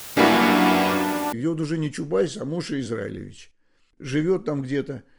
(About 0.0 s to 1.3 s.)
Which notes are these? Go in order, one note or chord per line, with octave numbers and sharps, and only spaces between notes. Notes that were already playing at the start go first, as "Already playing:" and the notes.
F#2 E3 G3 A#3 D4 E4 F#4